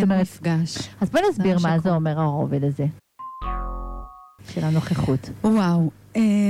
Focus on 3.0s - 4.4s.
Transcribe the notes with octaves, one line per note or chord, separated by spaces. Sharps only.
C6
F1 F#5 C#6 D#6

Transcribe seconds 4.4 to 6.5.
של הנוכחות. וואו, אה,